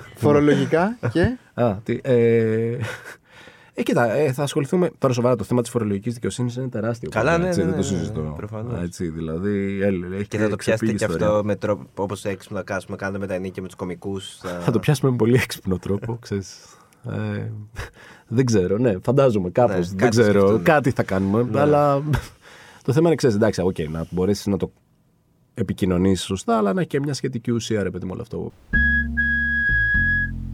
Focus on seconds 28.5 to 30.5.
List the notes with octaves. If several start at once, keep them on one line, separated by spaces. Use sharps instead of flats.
C#2 A#3 G#6
G#6
A1
F1